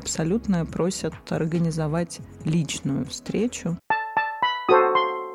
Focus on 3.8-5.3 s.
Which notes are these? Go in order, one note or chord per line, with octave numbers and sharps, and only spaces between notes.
A5
A5
B5
F#4 A4 C5 D#6
C6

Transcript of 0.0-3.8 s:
абсолютно просят организовать личную встречу.